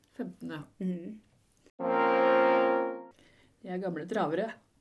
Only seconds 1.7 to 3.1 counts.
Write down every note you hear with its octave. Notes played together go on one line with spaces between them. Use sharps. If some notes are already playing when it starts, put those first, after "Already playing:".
F3 A#3 C4 C#4 F4 A#4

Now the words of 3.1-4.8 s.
De er gamle travere.